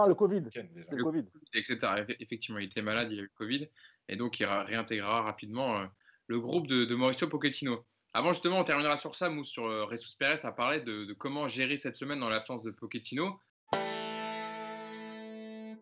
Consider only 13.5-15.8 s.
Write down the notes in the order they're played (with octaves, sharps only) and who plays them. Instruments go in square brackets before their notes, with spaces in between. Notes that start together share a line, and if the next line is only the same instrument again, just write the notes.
[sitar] E3 [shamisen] G3 [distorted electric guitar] A3 [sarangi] A4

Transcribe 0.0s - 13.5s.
Non, le Covid. Le, Covid. Etc. Effectivement, il était malade, il a eu le Covid, et donc il réintégrera rapidement euh, le groupe de, Mauricio Pochettino. Avant, justement, on terminera sur ça, Mousse, sur euh, Ressus Pérez a parlé de, de, comment gérer cette semaine dans l'absence de Pochettino.